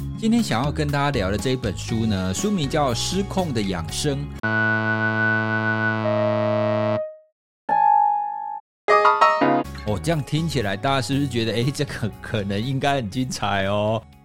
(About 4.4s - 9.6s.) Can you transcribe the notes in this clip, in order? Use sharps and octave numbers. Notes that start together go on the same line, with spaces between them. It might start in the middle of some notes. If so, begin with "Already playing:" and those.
A2 F#6
D#5
G#5 A5
G#4 D#5 D6 D#6
A5 B5 C#6 D#6 F6
D#5 A#5 C#6 D#6 E6
C#3 B3 D#4 F4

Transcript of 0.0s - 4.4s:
今天想要跟大家聊的这一本书呢，书名叫《失控的养生》